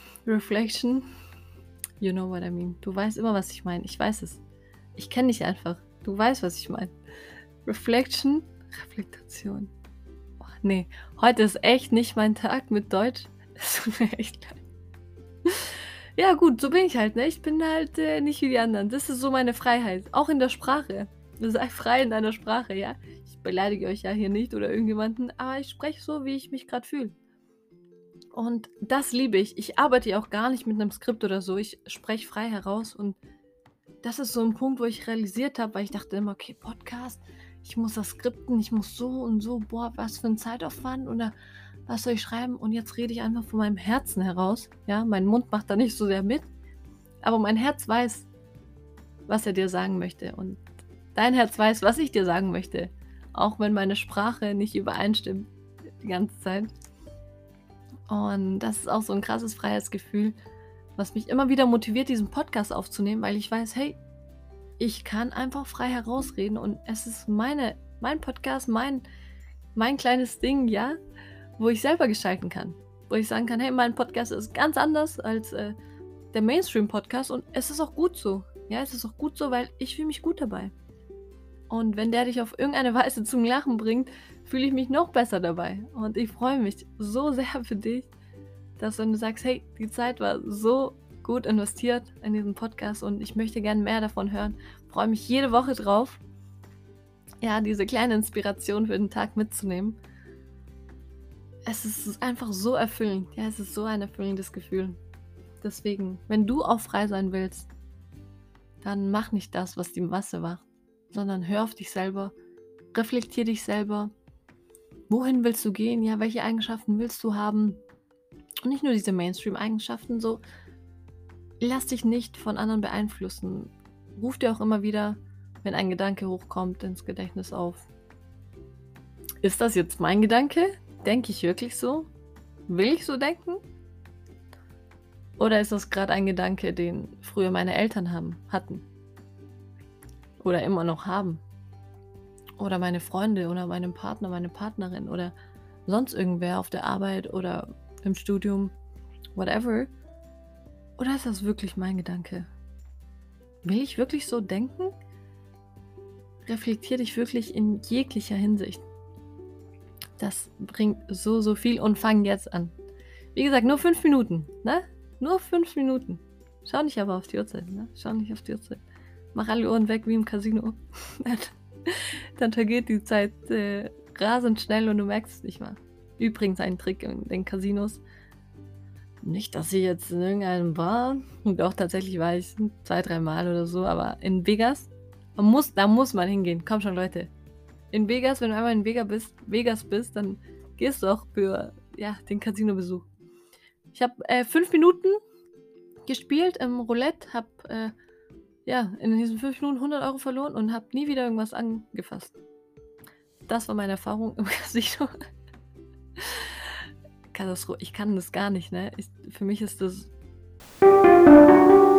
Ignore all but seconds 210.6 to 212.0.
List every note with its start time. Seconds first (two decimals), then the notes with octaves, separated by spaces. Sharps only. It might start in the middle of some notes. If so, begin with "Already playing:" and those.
210.82 G4
211.04 F4
211.27 D4
211.48 F#4
211.69 G4